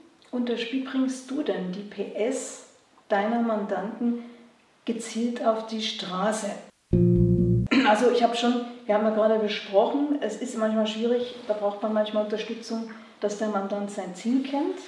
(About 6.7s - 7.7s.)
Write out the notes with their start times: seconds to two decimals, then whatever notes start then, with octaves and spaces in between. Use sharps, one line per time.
6.93 A#2 F3
7.16 B1
7.38 A#2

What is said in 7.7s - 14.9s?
Also ich habe schon wir haben ja gerade besprochen, es ist manchmal schwierig, da braucht man manchmal Unterstützung, dass der Mandant sein Ziel kennt.